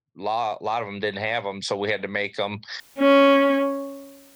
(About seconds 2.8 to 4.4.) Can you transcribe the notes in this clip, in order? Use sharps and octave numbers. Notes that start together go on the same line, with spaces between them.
C#4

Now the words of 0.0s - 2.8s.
lot, a lot of them didn't have them. So we had to make them